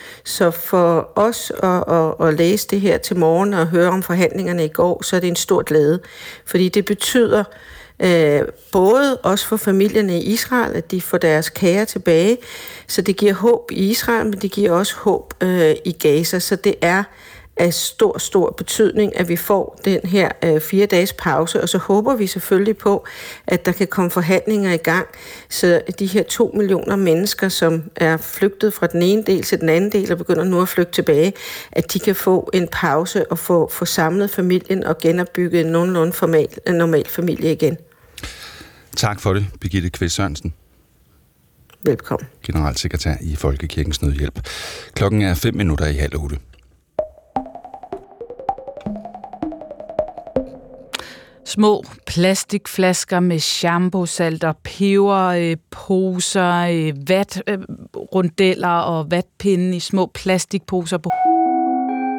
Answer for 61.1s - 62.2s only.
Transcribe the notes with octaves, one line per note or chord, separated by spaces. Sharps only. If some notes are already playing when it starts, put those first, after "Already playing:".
Already playing: F#5
E4
C4
C4
G#4 G5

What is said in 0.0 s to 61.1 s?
Så for os at, at, at læse det her til morgen og høre om forhandlingerne i går, så er det en stor glæde. Fordi det betyder, Øh, Øh, både også for familierne i Israel, at de får deres kære tilbage. Så det giver håb i Israel, men det giver også håb øh, i Gaza. Så det er af stor, stor betydning, at vi får den her øh, fire dages pause, og så håber vi selvfølgelig på, at der kan komme forhandlinger i gang, så de her to millioner mennesker, som er flygtet fra den ene del til den anden del og begynder nu at flygte tilbage, at de kan få en pause og få, få samlet familien og genopbygget en nogenlunde formal, en normal familie igen. Tak for det, Birgitte Kvist Sørensen. Velkommen. Generalsekretær i Folkekirkens Nødhjælp. Klokken er 5 minutter i halv otte. Små plastikflasker med shampoo-salter, peberposer, øh, øh vatrundeller øh, og vatpinde i små plastikposer på